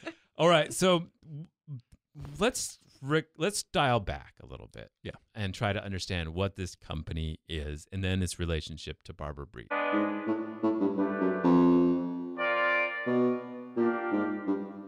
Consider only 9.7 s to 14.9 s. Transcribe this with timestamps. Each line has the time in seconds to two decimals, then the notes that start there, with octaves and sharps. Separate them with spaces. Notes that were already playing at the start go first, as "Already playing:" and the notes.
Already playing: G#3 B3 D4
9.93 G#2
10.27 A2
10.63 A2
10.80 G2
10.97 G2 A3 D4 G4 B4
11.20 F#2
11.44 F2
12.37 C4 F4 A#4 D5
13.07 B2
13.76 A#2 D4 G4 A#4 D5 F5
14.12 G#2
14.47 G2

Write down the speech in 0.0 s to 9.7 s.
All right, so w- let's Rick, let's dial back a little bit, Yeah. and try to understand what this company is, and then its relationship to Barbara Bry.